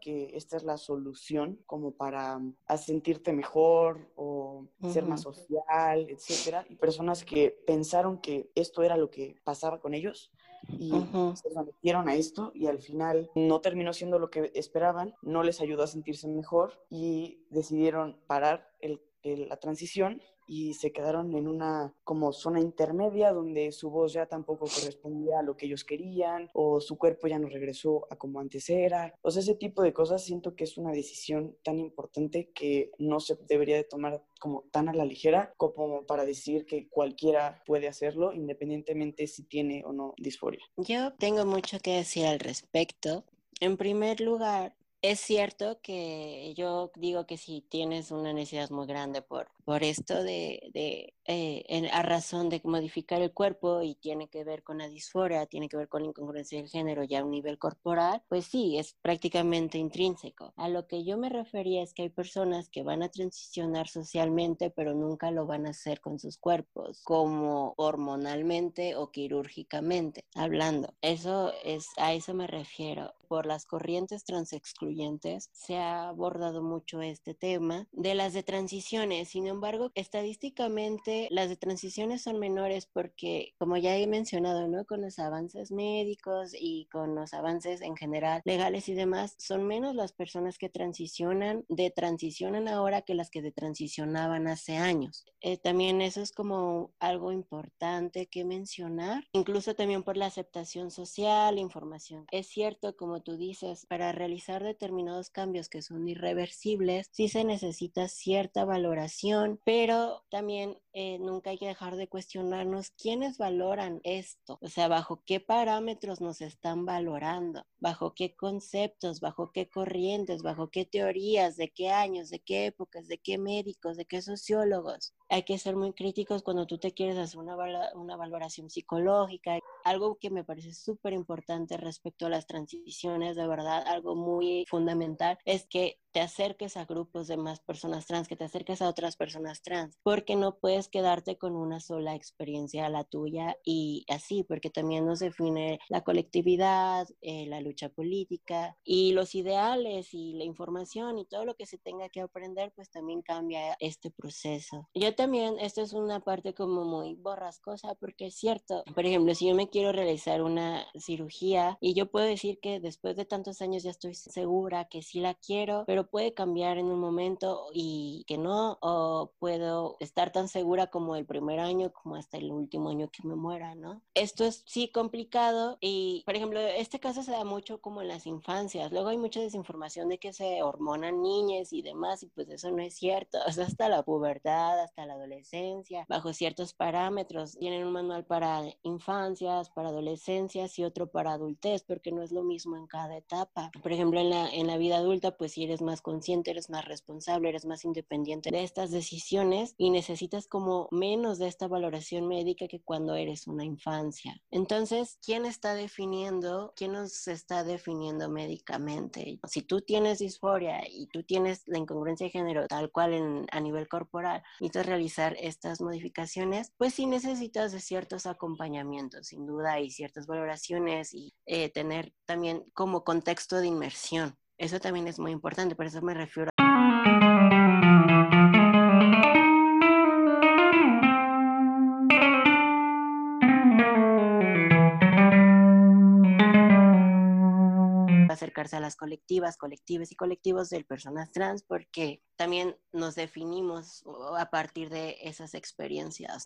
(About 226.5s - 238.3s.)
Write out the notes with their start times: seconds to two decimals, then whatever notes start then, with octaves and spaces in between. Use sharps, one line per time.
226.60 C#4
226.75 B3
226.90 A#3
227.06 G#3
227.21 G#3
227.37 G3
227.51 G3
227.67 F#3
227.82 F3
227.97 E3
228.08 E3
228.32 F3
228.54 A3
228.58 G#3
228.74 G#3
228.89 G3
229.01 G#3
229.12 A3
229.23 D4
229.35 D#4
229.81 E4
230.04 D#4
230.27 D4
230.42 D#4
230.58 F4
230.72 E4
230.88 A#3
231.03 C4
232.10 D4
232.17 C4
232.21 C#4
232.34 C4
232.46 D4
233.42 B3
233.48 C4
233.63 B3
233.71 A3
233.79 A#3
233.95 A3
234.18 G#3
234.41 F#3
234.55 E3
234.71 E3
235.02 F#3
235.13 F#3
235.17 G3
235.32 G3
236.24 F#3
236.39 G#3
236.54 G#3
236.70 G3
236.93 F#3
238.08 F3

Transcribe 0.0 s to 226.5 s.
que esta es la solución como para sentirte mejor o ser más social etcétera, y personas que pensaron que esto era lo que pasaba con ellos y se sometieron a esto y al final no terminó siendo lo que esperaban, no les ayudó a sentirse mejor y decidieron parar el, la transición y se quedaron en una como zona intermedia donde su voz ya tampoco correspondía a lo que ellos querían o su cuerpo ya no regresó a como antes era. O sea, ese tipo de cosas siento que es una decisión tan importante que no se debería de tomar como tan a la ligera como para decir que cualquiera puede hacerlo independientemente si tiene o no disforia. Yo tengo mucho que decir al respecto. En primer lugar, es cierto que yo digo que si tienes una necesidad muy grande por por esto de, de eh, a razón de modificar el cuerpo y tiene que ver con la disforia, tiene que ver con la incongruencia del género ya a un nivel corporal, pues sí, es prácticamente intrínseco. A lo que yo me refería es que hay personas que van a transicionar socialmente, pero nunca lo van a hacer con sus cuerpos, como hormonalmente o quirúrgicamente hablando. Eso es, a eso me refiero por las corrientes transexcluyentes se ha abordado mucho este tema de las de transiciones. Sin embargo, estadísticamente las de transiciones son menores porque, como ya he mencionado, ¿no? Con los avances médicos y con los avances en general legales y demás, son menos las personas que transicionan, de transicionan ahora que las que de transicionaban hace años. Eh, también eso es como algo importante que mencionar, incluso también por la aceptación social, información. Es cierto, como tú dices, para realizar determinados cambios que son irreversibles, sí se necesita cierta valoración, pero también eh, nunca hay que dejar de cuestionarnos quiénes valoran esto, o sea, bajo qué parámetros nos están valorando, bajo qué conceptos, bajo qué corrientes, bajo qué teorías, de qué años, de qué épocas, de qué médicos, de qué sociólogos. Hay que ser muy críticos cuando tú te quieres hacer una, una valoración psicológica. Algo que me parece súper importante respecto a las transiciones, de verdad, algo muy fundamental, es que te acerques a grupos de más personas trans, que te acerques a otras personas trans, porque no puedes quedarte con una sola experiencia, la tuya, y así, porque también nos define la colectividad, eh, la lucha política y los ideales y la información y todo lo que se tenga que aprender, pues también cambia este proceso. Yo también, esto es una parte como muy borrascosa, porque es cierto, por ejemplo, si yo me quiero realizar una cirugía y yo puedo decir que después de tantos años ya estoy segura que sí la quiero, pero puede cambiar en un momento y que no, o puedo estar tan segura como el primer año, como hasta el último año que me muera, ¿no? Esto es sí complicado y, por ejemplo, este caso se da mucho como en las infancias. Luego hay mucha desinformación de que se hormonan niñas y demás, y pues eso no es cierto. O sea, hasta la pubertad, hasta la adolescencia, bajo ciertos parámetros. Tienen un manual para infancias, para adolescencias y otro para adultez, porque no es lo mismo en cada etapa. Por ejemplo, en la, en la vida adulta, pues si eres más consciente, eres más responsable, eres más independiente de estas decisiones y necesitas como menos de esta valoración médica que cuando eres una infancia. Entonces, ¿quién está definiendo, quién nos está definiendo médicamente? Si tú tienes disforia y tú tienes la incongruencia de género tal cual a nivel corporal, necesitas realizar estas modificaciones, pues sí necesitas de ciertos acompañamientos, sin duda, y ciertas valoraciones y eh, tener también como contexto de inmersión. Eso también es muy importante, por eso me refiero